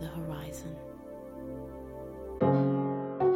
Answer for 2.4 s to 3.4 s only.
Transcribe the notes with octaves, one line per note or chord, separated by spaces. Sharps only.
F#1 F#2 C#3 C4
F#4